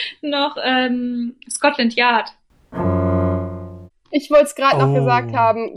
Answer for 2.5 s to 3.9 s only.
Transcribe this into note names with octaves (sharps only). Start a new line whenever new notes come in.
F#2 F3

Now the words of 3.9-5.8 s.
Ich wollte es gerade noch Oh. gesagt haben.